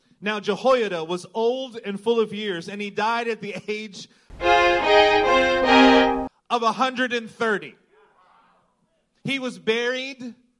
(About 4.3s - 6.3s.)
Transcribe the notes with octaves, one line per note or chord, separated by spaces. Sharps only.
F4 G#4 C5
D#4 G#4 D#5 G5
C4 F4 C5
C4 G4 A#4 D#5 G#5